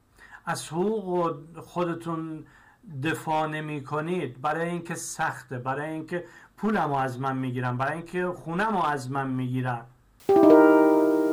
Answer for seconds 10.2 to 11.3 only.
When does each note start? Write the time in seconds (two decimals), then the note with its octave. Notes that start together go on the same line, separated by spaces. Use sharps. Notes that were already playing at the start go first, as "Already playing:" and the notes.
10.29 G4
10.36 E4
10.43 D#4
10.50 A#4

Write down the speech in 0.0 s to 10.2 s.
از حقوق خودتون دفاع نمی کنید برای اینکه سخته برای اینکه پولمو از من می‌گیرن برای اینکه خونمو از من می‌گیرن.